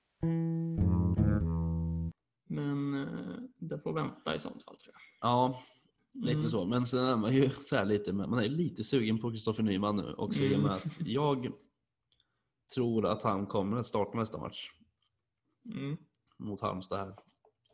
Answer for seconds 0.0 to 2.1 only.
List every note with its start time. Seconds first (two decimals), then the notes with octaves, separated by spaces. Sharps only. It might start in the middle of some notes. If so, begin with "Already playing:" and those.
0.23 E3
0.78 F2 G#2
1.17 D2 G#2 E3
1.40 E2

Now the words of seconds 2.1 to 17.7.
Men eh, det får vänta i sånt fall tror jag. ja lite Mm. så. Men sen är man ju så här lite, man är lite sugen på Kristoffer Nyman nu också i och Mm. med att jag tror att han kommer att starta nästa match. Mm. mot Halmstad här.